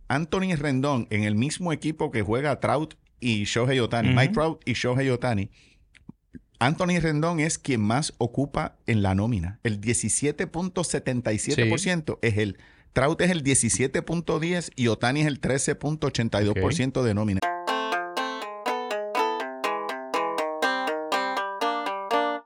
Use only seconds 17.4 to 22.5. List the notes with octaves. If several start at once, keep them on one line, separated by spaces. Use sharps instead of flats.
F3
A3 C4
F3
A3 C4
G#3
B3 E4 A4
G#3
B3 E4 A4
C3
E3 G#3
C3
E3 G#3
D#3
G3 C4
D#3
G3 C4
G3
A#3 D4
G3
A#3 D4